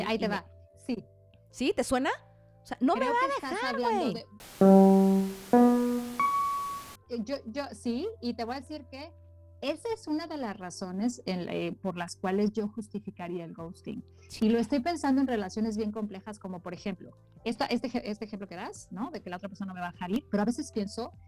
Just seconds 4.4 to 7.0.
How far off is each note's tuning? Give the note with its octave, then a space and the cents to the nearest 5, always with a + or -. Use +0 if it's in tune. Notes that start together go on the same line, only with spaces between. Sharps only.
G3 -25
B3 -30
C#6 +25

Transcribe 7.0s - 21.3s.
Eh, yo, yo, sí, y te voy a decir que esa es una de las razones eh, por las cuales yo justificaría el ghosting. Y lo estoy pensando en relaciones bien complejas, como por ejemplo, esta, este, este ejemplo que das, ¿no? De que la otra persona me va a dejar ir, pero a veces pienso,